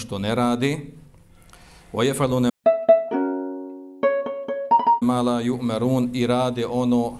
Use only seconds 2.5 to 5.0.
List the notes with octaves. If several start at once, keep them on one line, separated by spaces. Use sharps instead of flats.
E5
E5
C#4 F#4 A#4
C#5
C#5
C#5
A#5
B5
A#5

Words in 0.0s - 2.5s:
što ne radi, wa yafaluna